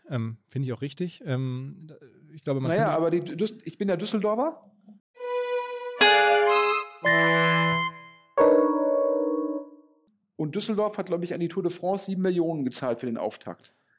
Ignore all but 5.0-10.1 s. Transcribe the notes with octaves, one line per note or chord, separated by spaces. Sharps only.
B4
G#4 D5 F5 F#6
C6 D#6 E6
E3 D5 C6 A6 A#6
D4 D#4 A#4 B4 C#5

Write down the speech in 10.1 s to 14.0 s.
und Düsseldorf hat, glaube ich, an die Tour de France sieben Millionen gezahlt für den Auftakt.